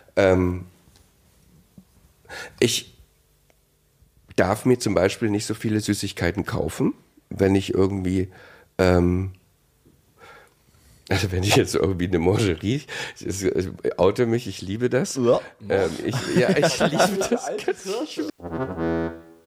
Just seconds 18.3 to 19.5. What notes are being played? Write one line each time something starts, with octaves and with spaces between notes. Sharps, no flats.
F2
E2
C3
F#2
E2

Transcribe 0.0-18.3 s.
Ähm, ich darf mir zum Beispiel nicht so viele Süßigkeiten kaufen, wenn ich irgendwie ähm, also wenn ich jetzt irgendwie eine Mangerie, ich, ich, oute mich, ich liebe das. Ja. Ähm, ich, ja, ich liebe das.